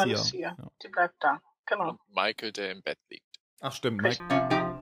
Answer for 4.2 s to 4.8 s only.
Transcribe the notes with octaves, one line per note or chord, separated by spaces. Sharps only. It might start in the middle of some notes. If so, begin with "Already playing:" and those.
Already playing: F3
C3 C#4 F4
F3 D#4 G4